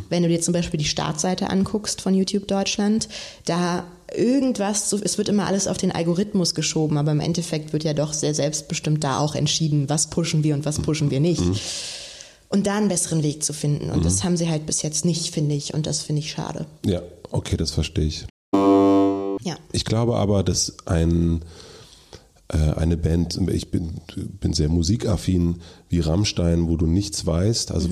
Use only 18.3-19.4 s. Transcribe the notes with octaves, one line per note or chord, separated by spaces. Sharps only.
G2